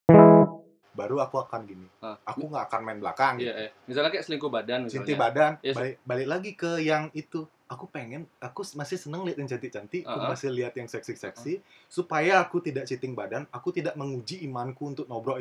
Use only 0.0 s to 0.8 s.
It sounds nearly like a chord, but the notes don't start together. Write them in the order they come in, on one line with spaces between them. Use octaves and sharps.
E3 G#3 E4